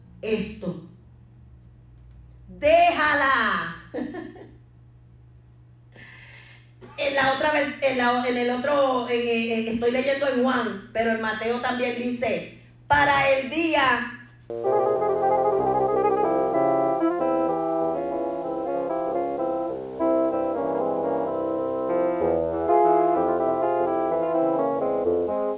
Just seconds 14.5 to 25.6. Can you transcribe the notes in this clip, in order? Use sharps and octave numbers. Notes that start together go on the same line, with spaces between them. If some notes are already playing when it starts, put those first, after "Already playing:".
Already playing: A#2
C3 G4
G#4
G4
G#4
G4
F2 G#4
G4
G#4
G4
C3 G#4
G4
G#4
G4
C2 G#4
G4
G#4
G4
G#4
C2 G4
G#4
G4
G#4
F3 E4 G4
C#3 E4 G4
F3
E4
F4
E2 C4 E4
E3 E4 G4
E2
C#4 F4
E3
C#2 C4 E4
C#4 F4
F3
E4 G4
C#2
C#4 F4
F3 C4 E4
C2
C2 C4 E4
G2 C4 E4
A#3 C#4
E3
A#3
G#3 C4
G2
A#3 C#4
C2 C4 E4
C2
F3
E2
E3
F4 G#4
E3
F2 E4 G4
F4
E4 G4
C3
F4 G#4
F2
E4 G4
E3
F4
C4 E4
C#3
A#3 C#4
E2
G#3 C4
F2
G#3 C4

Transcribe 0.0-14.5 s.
esto déjala. en la otra vez, en, el otro, estoy leyendo en Juan, pero en Mateo también dice, para el día,